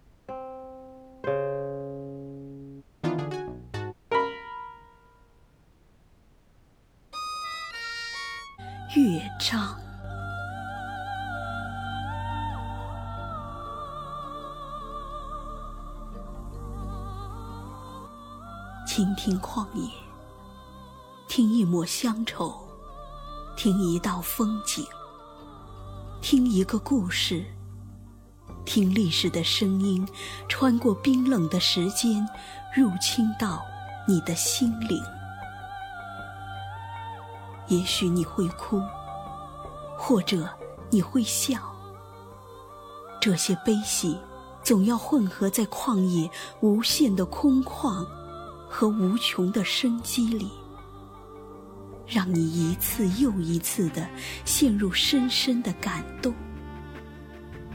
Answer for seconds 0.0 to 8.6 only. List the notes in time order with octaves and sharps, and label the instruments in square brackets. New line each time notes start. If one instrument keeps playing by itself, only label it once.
[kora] C4
C#3 C5
[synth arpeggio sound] D#3 E3 B3 D4 D#4 F4
D3 G#4
F#4 G#5
B1
G#2 F#4 A5
[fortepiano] A#4 B5
[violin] D#6
[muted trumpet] E5
[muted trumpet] A#4 [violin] F6
[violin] C#6